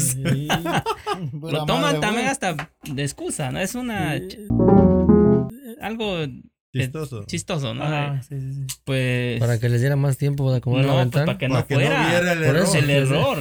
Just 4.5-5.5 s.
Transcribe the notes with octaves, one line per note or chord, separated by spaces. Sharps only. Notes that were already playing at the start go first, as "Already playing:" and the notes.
Already playing: A#1
E3 F#3
G3
E2 F#3
E2
F3 G#3
C3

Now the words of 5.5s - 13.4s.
algo Chistoso. chistoso, ¿no? Ajá, sí, sí, sí. Pues Para que les diera más tiempo de acomodar la no, pues, ventana. para que no Para que no fuera. viera el Por error. eso el error.